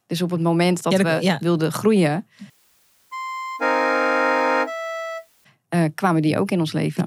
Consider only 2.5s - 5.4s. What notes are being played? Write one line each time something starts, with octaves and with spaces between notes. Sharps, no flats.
C6
C4 D#4 A#4 F5 G#5
E5